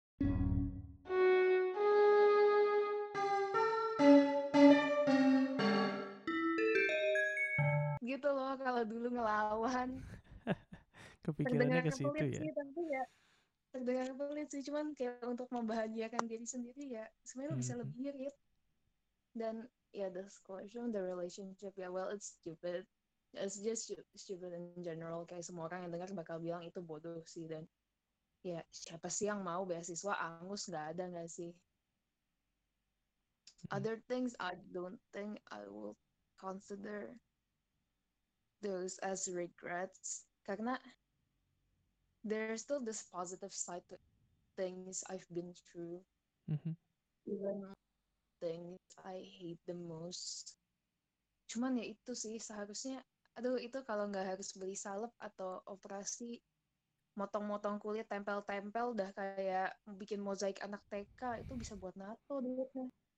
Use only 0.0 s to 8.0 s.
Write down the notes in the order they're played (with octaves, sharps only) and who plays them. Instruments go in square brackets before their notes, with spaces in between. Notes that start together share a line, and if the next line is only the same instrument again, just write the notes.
[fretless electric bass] D1 F#2 C#4
[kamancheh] F#4
G#4
[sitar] G4
A4
C#4
C#4
D5
C4
G3
[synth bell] E4
A4
G4
D#5
G#6
C#7
D3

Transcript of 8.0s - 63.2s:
gitu loh kalau dulu ngelawan. Kepikirannya terdengar ke situ ya. sih tapi ya terdengar pelit sih. Cuman kayak untuk membahagiakan diri sendiri ya sebenarnya bisa Mhm. lebih irit. Dan ya the scholarship the relationship ya well it's stupid it's just stu- stupid in general kayak semua orang yang dengar bakal bilang itu bodoh sih dan ya siapa sih yang mau beasiswa angus nggak ada nggak sih other things I don't think I will consider those as regrets karena there's still this positive side to things I've been through. Mhm. Even things I hate the most. Cuman ya itu sih seharusnya, aduh itu kalau nggak harus beli salep atau operasi motong-motong kulit tempel-tempel udah kayak bikin mozaik anak TK itu bisa buat nato duitnya.